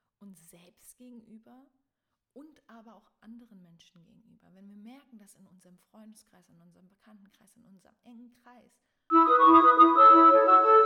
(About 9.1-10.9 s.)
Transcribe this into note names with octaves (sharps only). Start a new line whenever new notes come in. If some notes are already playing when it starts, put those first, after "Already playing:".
E4 E6
B4 D#6
C#6
E4
D#6
B4
E4 D#6
A4 C#5 E6
E4
A4 C#5
F#4 E6
A4 C#5 E6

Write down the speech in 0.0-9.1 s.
uns selbst gegenüber und aber auch anderen Menschen gegenüber. Wenn wir merken, dass in unserem Freundeskreis, in unserem Bekanntenkreis, in unserem engen Kreis